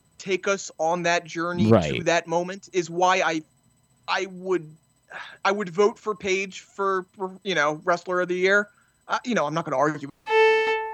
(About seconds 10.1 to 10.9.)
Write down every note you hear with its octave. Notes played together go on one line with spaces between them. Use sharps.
A4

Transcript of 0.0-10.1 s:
take us on that journey to that moment is why I I would I would vote for Page for, for you know wrestler of the year. uh, you know, I'm not going to argue